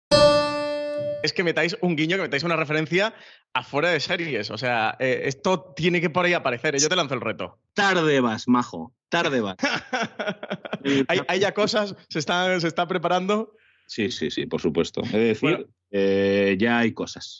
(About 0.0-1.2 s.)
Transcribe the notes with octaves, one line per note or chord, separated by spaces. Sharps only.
D4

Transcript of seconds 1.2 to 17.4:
es que metáis un guiño, que metáis una referencia afuera de series. O sea, eh, esto tiene que por ahí aparecer. ¿eh? Yo te lanzo el reto. Tarde vas, majo. Tarde vas. ¿Hay, ¿Hay, ya cosas? ¿Se está, ¿Se está preparando? Sí, sí, sí, por supuesto. He de decir, bueno, eh, ya hay cosas.